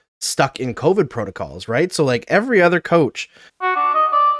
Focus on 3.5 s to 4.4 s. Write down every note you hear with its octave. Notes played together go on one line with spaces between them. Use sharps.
F#4
D4
D#5
D5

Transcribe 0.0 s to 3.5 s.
stuck in COVID protocols, right? So like every other coach,